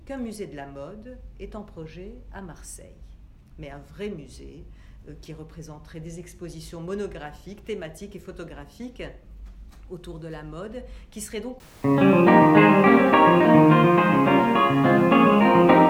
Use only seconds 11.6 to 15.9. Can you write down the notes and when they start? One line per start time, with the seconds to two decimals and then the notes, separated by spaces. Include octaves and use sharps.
11.84 C#3
11.98 G3 C#4
12.13 F3
12.27 A#3 D#4 G4
12.42 D#3
12.55 G#3 D#4 G#4 C5
12.69 G3
12.84 A#3 C#4 G4
12.98 C4
13.13 D#4 G4 A#4 C#5
13.27 F3
13.41 A#3 D#4
13.54 D#3
13.70 A#3 F4 C5
13.84 F3
13.97 G#3 D#4 G#4 C5
14.12 C#3
14.26 G3 C#4 F4 A#4
14.40 A#3
14.55 F4 G#4 C#5
14.70 C#3
14.84 G#3 C4 F4
14.98 F3
15.11 A#3 C#4 G#4 C#5
15.26 G#3
15.41 C4 F4 A#4
15.55 F3
15.69 C4 D#4 G4 A#4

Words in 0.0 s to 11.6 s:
qu'un musée de la mode est en projet à Marseille mais un vrai musée euh, qui représenterait des expositions monographiques, thématiques et photographiques autour de la mode, qui serait donc